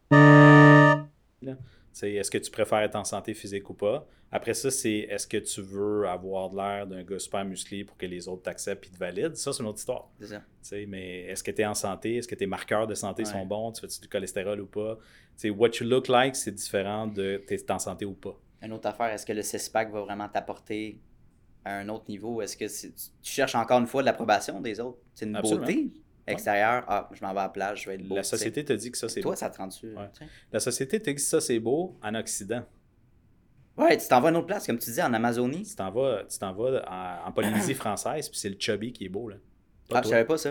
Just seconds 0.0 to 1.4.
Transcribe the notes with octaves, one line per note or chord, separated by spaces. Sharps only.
D3 D5 D#5 A#5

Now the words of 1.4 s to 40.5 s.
Là. Est-ce que tu préfères être en santé physique ou pas? Après ça, c'est est-ce que tu veux avoir de l'air d'un gars super musclé pour que les autres t'acceptent et te valident? Ça, c'est une autre histoire. C'est ça. Mais est-ce que tu es en santé? Est-ce que tes marqueurs de santé Ouais. sont bons? Tu fais-tu du cholestérol ou pas? What you look like, c'est différent de t'es en santé ou pas. Une autre affaire, est-ce que le six-pack va vraiment t'apporter à un autre niveau? Est-ce que tu cherches encore une fois de l'approbation des autres? C'est une Absolument. beauté extérieure. Ah, je m'en vais à la plage, je vais être beau. La société te dit que ça, c'est Toi, beau. ça te? Ouais. tu sais? La société te dit que ça, c'est beau en Occident. Ouais, tu t'en vas à une autre place, comme tu dis, en Amazonie. Tu t'en vas, tu t'en vas en, en Polynésie française, puis c'est le chubby qui est beau. Là. Pas Ah, je savais pas ça.